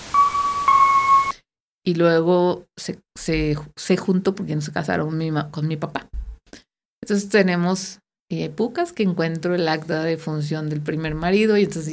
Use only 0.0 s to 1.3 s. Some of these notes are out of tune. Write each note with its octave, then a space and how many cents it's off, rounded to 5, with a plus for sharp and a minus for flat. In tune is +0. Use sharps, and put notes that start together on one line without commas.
C#6 +45
C#6 -20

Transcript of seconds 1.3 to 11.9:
y luego se, se, se juntó porque no se casaron con mi papá. Entonces tenemos y épocas que encuentro el acta de función del primer marido y entonces